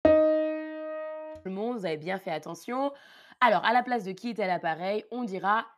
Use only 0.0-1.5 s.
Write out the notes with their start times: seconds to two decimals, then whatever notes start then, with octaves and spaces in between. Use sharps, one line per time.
0.05 D#4